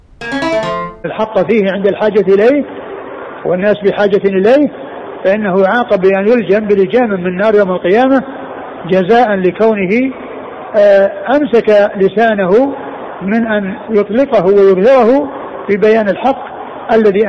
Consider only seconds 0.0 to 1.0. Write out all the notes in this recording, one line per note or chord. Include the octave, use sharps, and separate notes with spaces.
A#3
C#4
E4
A3
F3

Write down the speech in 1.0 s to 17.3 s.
الحق فيه عند الحاجة إليه والناس بحاجة إليه فإنه يعاقب بأن يلجم بلجام من نار يوم القيامة جزاء لكونه آه، أمسك لسانه من أن يطلقه ويظهره في بيان الحق الذي